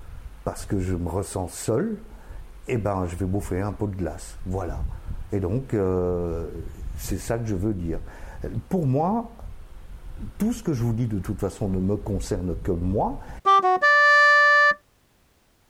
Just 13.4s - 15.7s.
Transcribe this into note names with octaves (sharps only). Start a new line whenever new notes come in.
G4
F#4
D5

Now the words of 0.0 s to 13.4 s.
parce que je me ressens seul, eh ben, je vais bouffer un pot de glace. Voilà. Et donc, euh, c'est ça que je veux dire. Pour moi, tout ce que je vous dis de toute façon ne me concerne que moi,